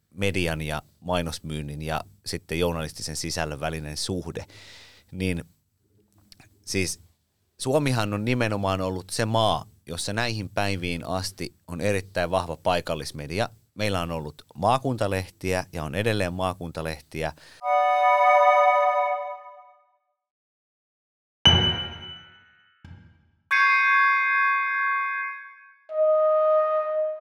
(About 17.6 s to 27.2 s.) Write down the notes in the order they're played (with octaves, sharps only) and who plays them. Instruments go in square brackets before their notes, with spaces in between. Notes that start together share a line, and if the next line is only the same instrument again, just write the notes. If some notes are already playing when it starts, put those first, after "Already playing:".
[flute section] D5 F#5 B5 D#6
[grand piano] F#7
[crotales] C#6 G6 G#6 C7 C#7 D#7
[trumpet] D#5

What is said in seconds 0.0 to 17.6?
median ja mainosmyynnin ja sitten journalistisen sisällön välinen suhde. Niin siis Suomihan on nimenomaan ollut se maa, jossa näihin päiviin asti on erittäin vahva paikallismedia meillä on ollut maakuntalehtiä ja on edelleen maakuntalehtiä,